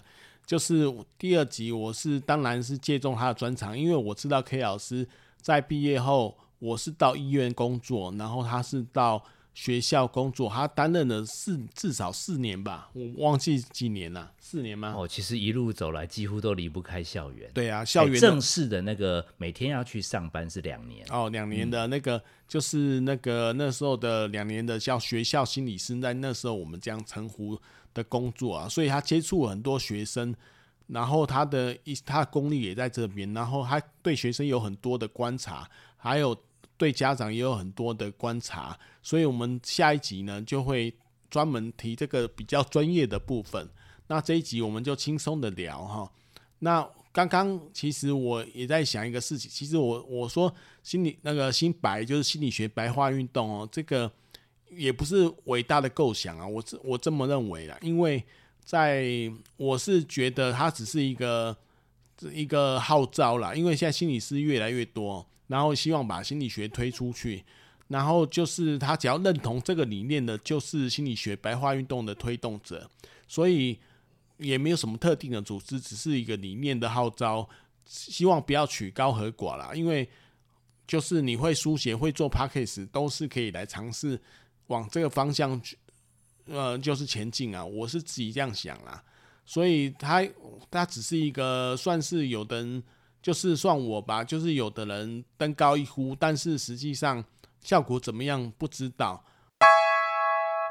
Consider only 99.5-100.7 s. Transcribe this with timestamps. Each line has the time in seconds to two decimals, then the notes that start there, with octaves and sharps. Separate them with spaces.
99.61 E5 G#5 C#6 G#6